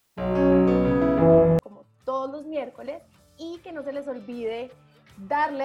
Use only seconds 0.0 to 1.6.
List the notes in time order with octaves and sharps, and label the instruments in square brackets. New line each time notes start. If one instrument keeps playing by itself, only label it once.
[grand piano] B1 [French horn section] F#3
[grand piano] C#4
B1
B3
C#3
E4
[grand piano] F#1 [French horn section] E3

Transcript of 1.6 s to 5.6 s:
como todos los miércoles, y que no se les olvide darle